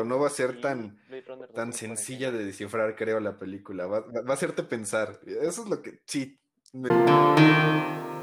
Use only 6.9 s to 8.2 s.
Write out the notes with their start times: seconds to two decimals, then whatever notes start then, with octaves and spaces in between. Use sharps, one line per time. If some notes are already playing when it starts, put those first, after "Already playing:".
Already playing: C3 F3 A#3 F4
7.07 D3
7.37 D#3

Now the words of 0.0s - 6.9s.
no va a ser tan, tan 2049. sencilla de descifrar, creo, la película. Va, va- va a hacerte pensar. Eso es lo que sí me